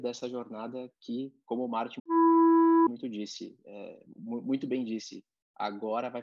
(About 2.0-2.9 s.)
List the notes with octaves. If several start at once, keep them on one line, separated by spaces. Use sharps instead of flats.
E4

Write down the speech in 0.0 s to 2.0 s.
dessa jornada que, como o Martin